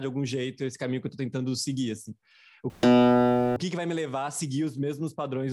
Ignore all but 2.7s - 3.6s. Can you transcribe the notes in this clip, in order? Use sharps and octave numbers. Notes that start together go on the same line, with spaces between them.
B2